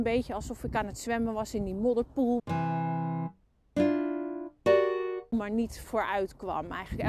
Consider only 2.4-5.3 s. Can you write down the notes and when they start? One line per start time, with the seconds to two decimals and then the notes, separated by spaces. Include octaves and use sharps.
2.47 C3 E3
3.76 D4 E4 F4
4.66 F#4 G4 A#4 D5 F#5